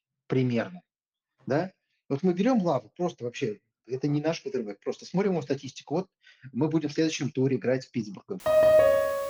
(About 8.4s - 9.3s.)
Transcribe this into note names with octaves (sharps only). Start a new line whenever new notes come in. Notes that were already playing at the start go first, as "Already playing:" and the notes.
D#5
D#5
C#5